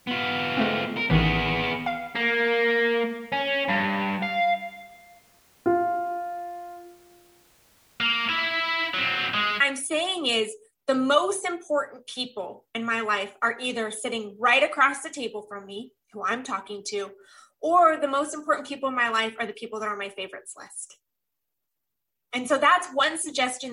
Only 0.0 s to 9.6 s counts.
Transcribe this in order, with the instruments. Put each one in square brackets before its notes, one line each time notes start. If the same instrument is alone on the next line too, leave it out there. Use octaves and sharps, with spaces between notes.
[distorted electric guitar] B3 F4
[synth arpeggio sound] G#3 A3 C4
[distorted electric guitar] A#4
[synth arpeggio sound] A1 D#3 E3 [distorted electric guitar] B3 G#4
[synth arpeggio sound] F5
[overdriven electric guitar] A#3
C#4
G2
F5
[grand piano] F4
[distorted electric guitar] A#3
E4 E5
F#3 C4
G#3